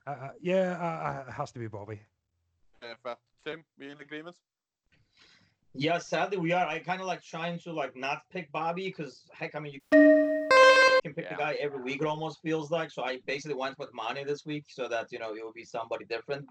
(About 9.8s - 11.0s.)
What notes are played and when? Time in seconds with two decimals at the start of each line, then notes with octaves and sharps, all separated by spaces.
9.92 D4 D#5 A#6
10.51 C5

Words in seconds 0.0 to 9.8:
Uh, uh yeah, uh, uh, it has to be Bobby. Yeah, fair. Tim, we in agreement? Yeah, sadly we are. I kind of like trying to like not pick Bobby because heck, I mean you